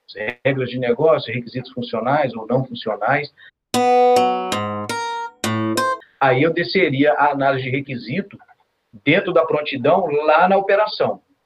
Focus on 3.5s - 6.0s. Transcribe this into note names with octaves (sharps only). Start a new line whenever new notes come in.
B3
F#3
G#2
A#4
A2
C5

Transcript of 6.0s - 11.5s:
Aí eu desceria a análise de requisito dentro da prontidão lá na operação.